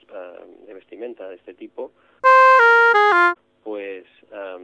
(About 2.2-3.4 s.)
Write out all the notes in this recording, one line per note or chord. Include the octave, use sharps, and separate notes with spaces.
C5
A#4
G#4
F4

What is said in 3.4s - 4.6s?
pues